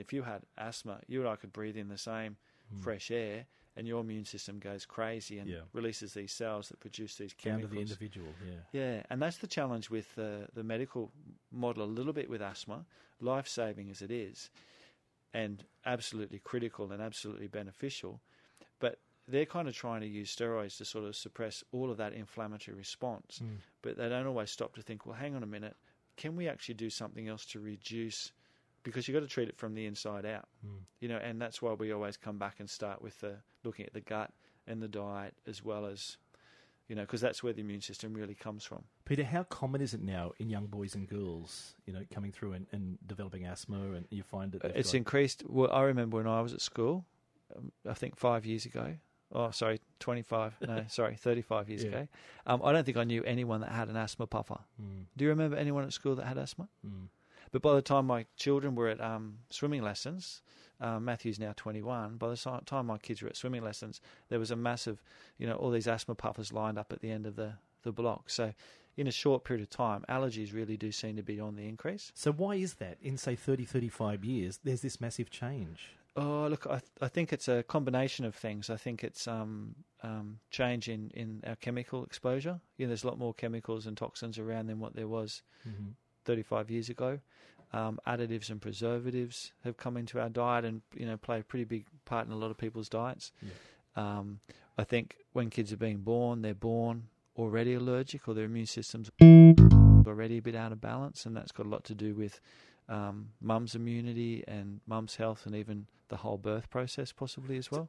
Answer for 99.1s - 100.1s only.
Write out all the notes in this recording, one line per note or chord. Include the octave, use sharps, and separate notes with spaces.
E3
A1
G#1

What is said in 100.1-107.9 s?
already a bit out of balance, and that's got a lot to do with um, mum's immunity and mum's health, and even the whole birth process possibly as well.